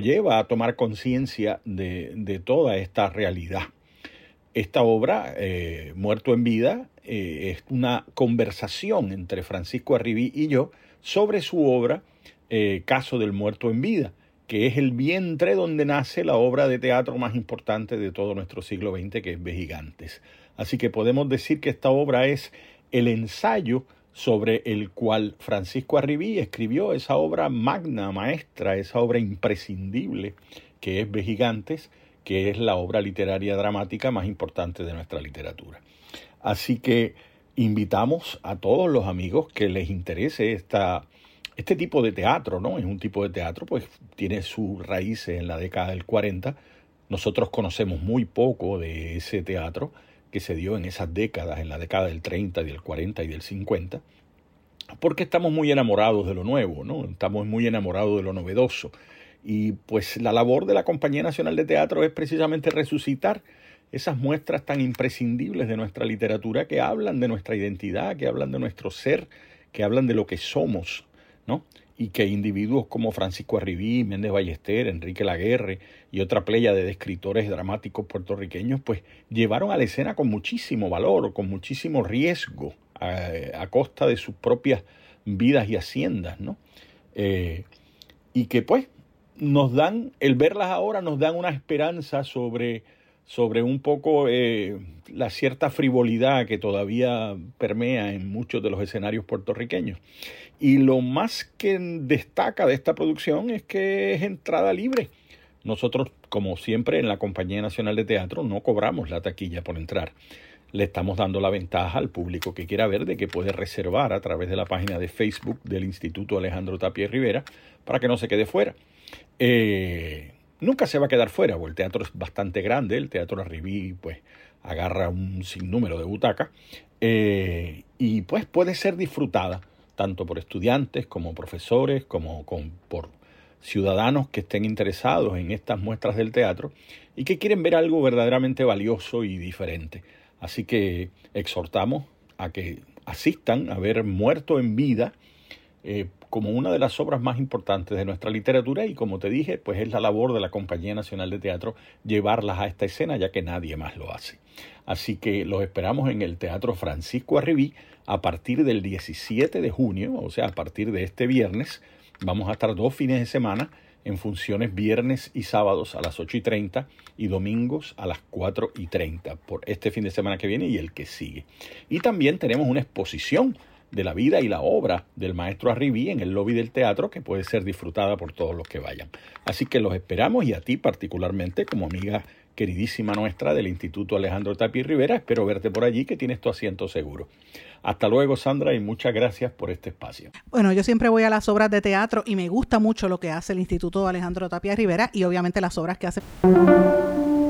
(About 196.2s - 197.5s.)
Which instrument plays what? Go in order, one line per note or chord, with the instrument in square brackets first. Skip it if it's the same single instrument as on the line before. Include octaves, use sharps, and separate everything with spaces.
[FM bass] F#3
F4
D4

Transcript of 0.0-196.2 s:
lleva a tomar conciencia de, de toda esta realidad. Esta obra, eh, Muerto en Vida, eh, es una conversación entre Francisco Arribí y yo sobre su obra eh, Caso del Muerto en Vida, que es el vientre donde nace la obra de teatro más importante de todo nuestro siglo XX, que es Vejigantes. Así que podemos decir que esta obra es el ensayo sobre el cual Francisco Arribí escribió esa obra magna, maestra, esa obra imprescindible que es Vejigantes, que es la obra literaria dramática más importante de nuestra literatura. Así que invitamos a todos los amigos que les interese esta, este tipo de teatro, ¿no? Es un tipo de teatro, pues tiene sus raíces en la década del 40. Nosotros conocemos muy poco de ese teatro que se dio en esas décadas, en la década del 30, del 40 y del 50, porque estamos muy enamorados de lo nuevo, ¿no? Estamos muy enamorados de lo novedoso. Y pues la labor de la Compañía Nacional de Teatro es precisamente resucitar esas muestras tan imprescindibles de nuestra literatura que hablan de nuestra identidad, que hablan de nuestro ser, que hablan de lo que somos, ¿no? Y que individuos como Francisco Arribí, Méndez Ballester, Enrique Laguerre y otra playa de escritores dramáticos puertorriqueños, pues llevaron a la escena con muchísimo valor, con muchísimo riesgo, a, a costa de sus propias vidas y haciendas, ¿no? Eh, y que pues nos dan, el verlas ahora nos dan una esperanza sobre, sobre un poco eh, la cierta frivolidad que todavía permea en muchos de los escenarios puertorriqueños. Y lo más que destaca de esta producción es que es entrada libre. Nosotros, como siempre en la Compañía Nacional de Teatro, no cobramos la taquilla por entrar. Le estamos dando la ventaja al público que quiera ver de que puede reservar a través de la página de Facebook del Instituto Alejandro Tapia Rivera para que no se quede fuera. Eh, nunca se va a quedar fuera, porque el teatro es bastante grande, el teatro Arribí pues agarra un sinnúmero de butacas eh, y pues puede ser disfrutada tanto por estudiantes como profesores, como por ciudadanos que estén interesados en estas muestras del teatro y que quieren ver algo verdaderamente valioso y diferente. Así que exhortamos a que asistan a ver Muerto en Vida eh, como una de las obras más importantes de nuestra literatura y como te dije, pues es la labor de la Compañía Nacional de Teatro llevarlas a esta escena ya que nadie más lo hace. Así que los esperamos en el Teatro Francisco Arribí a partir del 17 de junio, o sea, a partir de este viernes. Vamos a estar dos fines de semana en funciones viernes y sábados a las 8 y 30 y domingos a las 4 y 30 por este fin de semana que viene y el que sigue. Y también tenemos una exposición de la vida y la obra del maestro Arribí en el lobby del teatro que puede ser disfrutada por todos los que vayan. Así que los esperamos y a ti particularmente como amiga queridísima nuestra del Instituto Alejandro Tapi Rivera, espero verte por allí que tienes tu asiento seguro. Hasta luego Sandra y muchas gracias por este espacio. Bueno, yo siempre voy a las obras de teatro y me gusta mucho lo que hace el Instituto Alejandro Tapia Rivera y obviamente las obras que hace